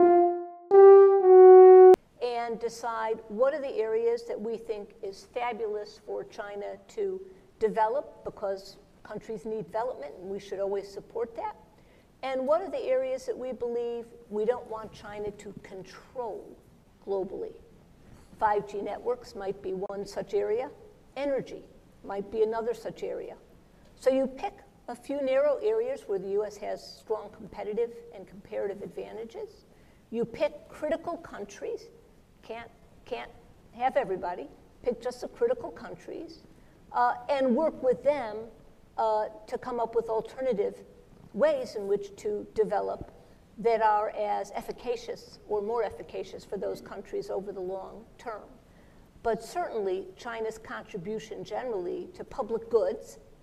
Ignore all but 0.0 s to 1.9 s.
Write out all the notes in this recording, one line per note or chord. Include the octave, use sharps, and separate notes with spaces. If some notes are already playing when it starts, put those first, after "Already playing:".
Already playing: F4
G4
F#4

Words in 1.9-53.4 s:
and decide what are the areas that we think is fabulous for China to develop because countries need development and we should always support that. And what are the areas that we believe we don't want China to control globally? 5G networks might be one such area, energy might be another such area. So you pick a few narrow areas where the US has strong competitive and comparative advantages. You pick critical countries can't, can't have everybody. Pick just the critical countries uh, and work with them uh, to come up with alternative ways in which to develop that are as efficacious or more efficacious for those countries over the long term. But certainly, China's contribution generally to public goods,